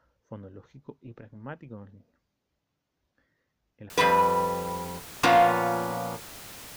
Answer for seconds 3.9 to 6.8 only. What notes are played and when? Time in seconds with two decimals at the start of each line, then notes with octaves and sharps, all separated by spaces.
3.98 F2 C3 G3 B4
5.23 A#2 F3 A#3 B3 C#4 F4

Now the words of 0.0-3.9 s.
fonológico y pragmático del niño. El